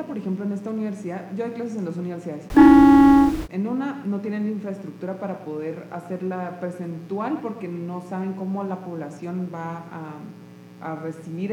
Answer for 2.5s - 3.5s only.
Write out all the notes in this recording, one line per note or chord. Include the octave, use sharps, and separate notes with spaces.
C#4 D#4 E4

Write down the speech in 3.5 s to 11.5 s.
En una no tienen infraestructura para poder hacerla presentual porque no saben cómo la población va a, a recibir